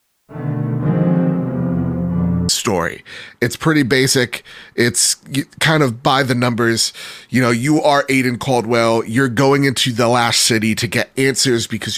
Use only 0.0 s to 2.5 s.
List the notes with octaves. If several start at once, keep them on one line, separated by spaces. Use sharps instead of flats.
B2 D3 D#3 A3
D3 D#3 F3 F#3 G#3 C4
E2 C3 F3
F2 B2 D3